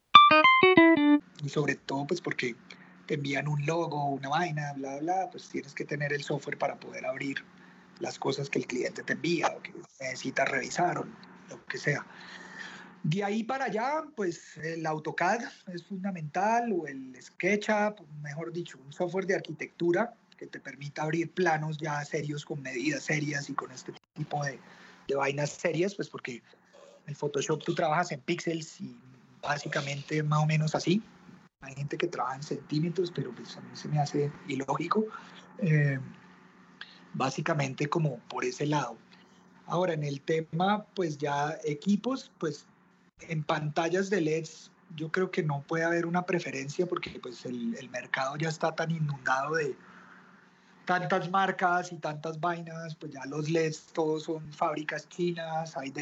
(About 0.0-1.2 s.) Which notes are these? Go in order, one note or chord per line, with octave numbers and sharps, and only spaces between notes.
D6
D#4
C6
F#4
E4
D4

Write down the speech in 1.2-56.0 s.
y sobre todo pues porque te envían un logo, una vaina, bla, bla, pues tienes que tener el software para poder abrir las cosas que el cliente te envía o que necesita revisar o lo que sea. De ahí para allá, pues el AutoCAD es fundamental o el SketchUp, mejor dicho, un software de arquitectura que te permita abrir planos ya serios con medidas serias y con este tipo de, de vainas serias, pues porque el Photoshop tú trabajas en píxeles y básicamente más o menos así. Hay gente que trabaja en centímetros, pero pues a mí se me hace ilógico. Eh, básicamente como por ese lado. Ahora, en el tema, pues ya equipos, pues en pantallas de LEDs yo creo que no puede haber una preferencia porque pues el, el mercado ya está tan inundado de, tantas marcas y tantas vainas, pues ya los LEDs todos son fábricas chinas, hay de